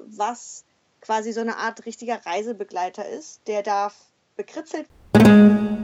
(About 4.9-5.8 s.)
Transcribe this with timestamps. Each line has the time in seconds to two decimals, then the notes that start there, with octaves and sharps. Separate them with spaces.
5.15 G#3
5.20 A3
5.25 G#3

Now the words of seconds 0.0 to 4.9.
was quasi so eine Art richtiger Reisebegleiter ist. Der darf bekritzelt